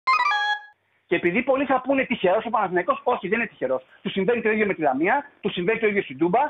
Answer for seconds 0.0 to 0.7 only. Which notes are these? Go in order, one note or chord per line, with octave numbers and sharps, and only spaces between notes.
C6
D#6
B5
D6
G#5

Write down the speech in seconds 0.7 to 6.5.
Και επειδή πολλοί θα πούνε τυχερός ο Παναθηναϊκός, όχι, δεν είναι τυχερός. Του συμβαίνει το ίδιο με τη Λαμία, του συμβαίνει το ίδιο στην Τούμπα.